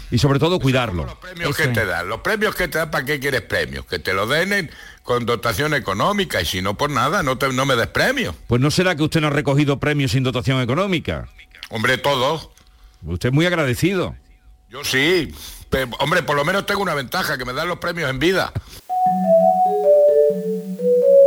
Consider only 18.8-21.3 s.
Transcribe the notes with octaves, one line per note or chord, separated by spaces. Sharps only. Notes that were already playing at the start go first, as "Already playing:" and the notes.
F#5
F#3
E5
F#5
G#4
D5
A4
F#3
B4
C#5